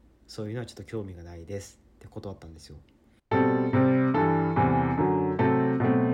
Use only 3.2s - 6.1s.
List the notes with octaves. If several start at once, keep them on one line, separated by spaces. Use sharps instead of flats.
B2 G3 C4 A4
C3 G3 C4
G2 E3 G3 A4
E2 C3 E3 G3
F#2 D3 F#3
C3 F#3 A3 C4 A4
B2 F#3 A3 C4